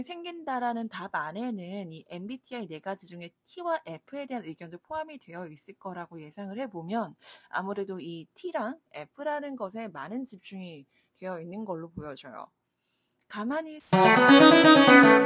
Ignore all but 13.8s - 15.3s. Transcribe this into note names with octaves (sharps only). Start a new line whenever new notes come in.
F#3
A3
B3
C#4
D#4
E4
D#4
C#4
B3
A3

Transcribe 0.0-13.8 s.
생긴다라는 답 안에는 이 MBTI 네 가지 중에 T와 F에 대한 의견도 포함이 되어 있을 거라고 예상을 해보면 아무래도 이 T랑 F라는 것에 많은 집중이 되어 있는 걸로 보여져요. 가만히